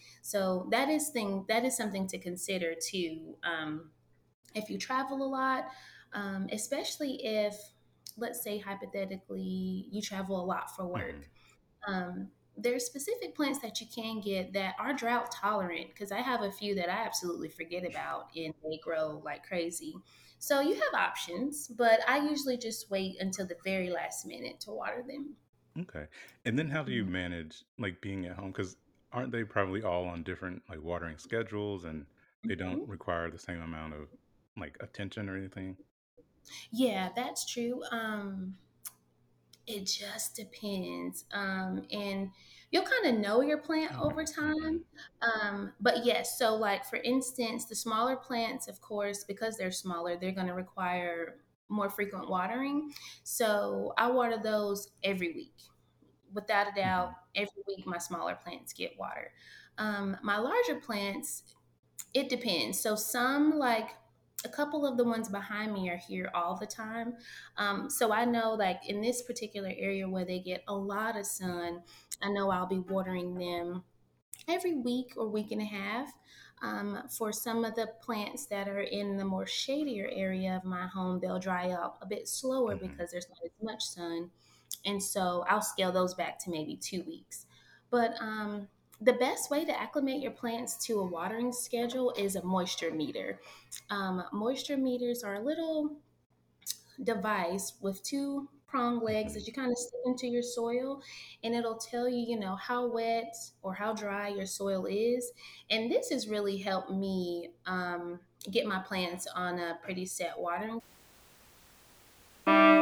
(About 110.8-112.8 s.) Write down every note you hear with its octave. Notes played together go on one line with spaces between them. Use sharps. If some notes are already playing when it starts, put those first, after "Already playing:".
G3 D#4 E5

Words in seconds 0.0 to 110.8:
So that is thing that is something to consider too. Um, if you travel a lot, um, especially if, let's say, hypothetically, you travel a lot for work. Um, there's specific plants that you can get that are drought tolerant because I have a few that I absolutely forget about and they grow like crazy. So you have options, but I usually just wait until the very last minute to water them. Okay. And then how do you Mhm. manage like being at home? Because aren't they probably all on different like watering schedules and they don't Mhm. require the same amount of like attention or anything? Yeah, that's true. Um, it just depends. Um, and you'll kind of know your plant Oh, over time. Um, but yes, so like for instance, the smaller plants, of course, because they're smaller, they're going to require more frequent watering. So I water those every week. Without a doubt, hmm every week my smaller plants get water. Um, my larger plants, It depends. So some like a couple of the ones behind me are here all the time. Um, so I know like in this particular area where they get a lot of sun, I know I'll be watering them every week or week and a half. Um, for some of the plants that are in the more shadier area of my home, they'll dry out a bit slower hmm because there's not as much sun. And so I'll scale those back to maybe two weeks. But um, the best way to acclimate your plants to a watering schedule is a moisture meter. Um, moisture meters are a little device with two prong legs that you kind of stick into your soil and it'll tell you you know how wet or how dry your soil is. And this has really helped me um, get my plants on a pretty set watering